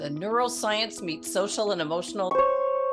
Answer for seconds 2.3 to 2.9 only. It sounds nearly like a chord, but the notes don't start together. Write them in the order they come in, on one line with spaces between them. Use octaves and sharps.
C#6 C5 C#5